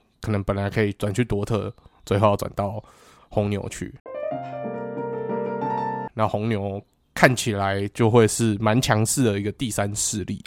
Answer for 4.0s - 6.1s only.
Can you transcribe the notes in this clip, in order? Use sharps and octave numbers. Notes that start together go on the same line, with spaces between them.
C5
D5
D#5
C3 F5
D5
G3 A#3 A4
A#4
C3 A#4
A4
G3 A#3 A#4
A#4
C3 A5
A#5
A5